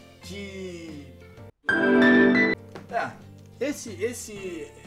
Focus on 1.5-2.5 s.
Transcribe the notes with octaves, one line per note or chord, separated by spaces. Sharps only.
D3 G3 B3 E4 G6
A6
B6